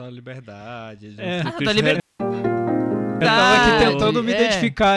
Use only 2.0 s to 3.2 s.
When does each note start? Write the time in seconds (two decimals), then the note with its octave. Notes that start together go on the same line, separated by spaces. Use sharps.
2.19 A#2 G3 G4
2.44 A#2 F4
2.67 C4 D#4
2.91 G#3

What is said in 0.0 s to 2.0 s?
da Liberdade. de- É. Ah, da Liberdade.